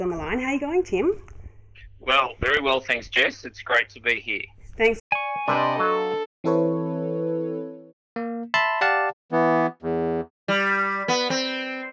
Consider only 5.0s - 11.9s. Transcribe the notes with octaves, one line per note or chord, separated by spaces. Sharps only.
D5 G#5 C#6
C3 D4 B4 C5 D5 D#5
F#3 A4 F5 A5
E3 C4 E4 A4 B4 C#5
A#3
E5 A5 B5 C6
G4 D5 F5 F#5 A5
E3 B3
E2
G3
B3
C4